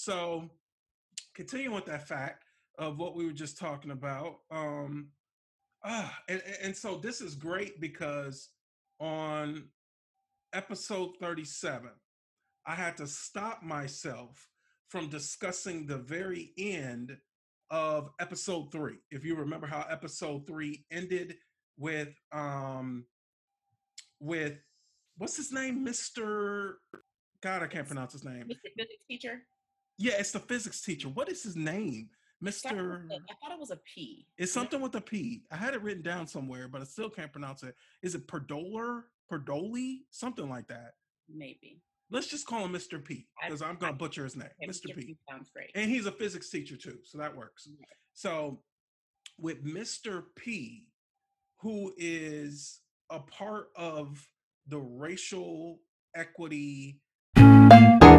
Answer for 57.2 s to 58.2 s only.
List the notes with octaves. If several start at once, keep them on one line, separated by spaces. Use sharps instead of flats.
A2 A3 C#4
A#3 F5
D#2 E3 G#3 D4 G#4 A#4 F#5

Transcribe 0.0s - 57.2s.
So, continuing with that fact of what we were just talking about. Um, ah, and, and- and so this is great because on episode 37, I had to stop myself from discussing the very end of episode three. If you remember how episode three ended with um with what's his name, Mr. God, I can't pronounce his name. Mr. Physics teacher. Yeah, it's the physics teacher. What is his name? Mr. I thought it was a P. It's something with a P. I had it written down somewhere, but I still can't pronounce it. Is it Perdoler? Perdoli? Something like that. Maybe. Let's just call him Mr. P because I'm going to butcher his name. Okay, Mr. P. Sounds great. And he's a physics teacher too, so that works. Right. So with Mr. P, who is a part of the racial equity